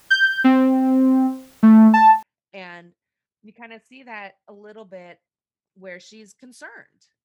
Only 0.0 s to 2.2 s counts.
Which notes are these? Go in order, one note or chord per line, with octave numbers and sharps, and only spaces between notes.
G6
C4
A3
A5